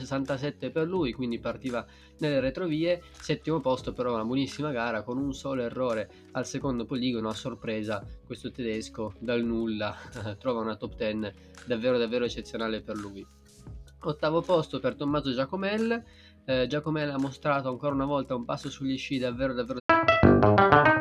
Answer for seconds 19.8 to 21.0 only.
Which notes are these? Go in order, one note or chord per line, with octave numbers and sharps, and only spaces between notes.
E4
E5
G1
G#2
G3
D3
D#4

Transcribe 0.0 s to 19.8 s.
67 per lui, quindi partiva nelle retrovie, settimo posto però una buonissima gara con un solo errore al secondo poligono a sorpresa questo tedesco dal nulla trova una top 10 davvero davvero eccezionale per lui. Ottavo posto per Tommaso Giacomel, eh, Giacomel ha mostrato ancora una volta un passo sugli sci davvero davvero